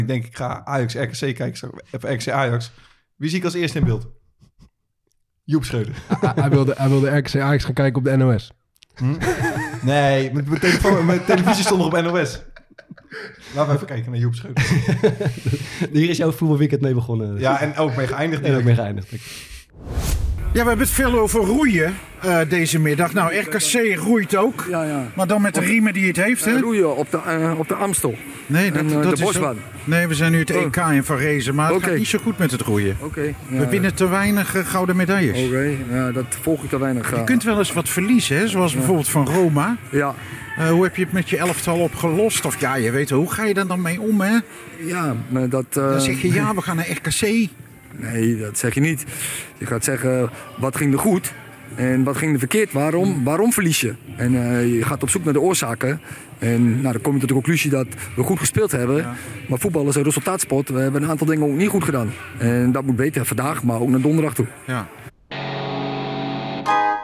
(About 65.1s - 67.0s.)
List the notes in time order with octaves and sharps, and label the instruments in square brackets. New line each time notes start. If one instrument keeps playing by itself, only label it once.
[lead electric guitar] F#2 A2 [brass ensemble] C#3
[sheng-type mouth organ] D#4 G#4 [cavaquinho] B4 G#5 C6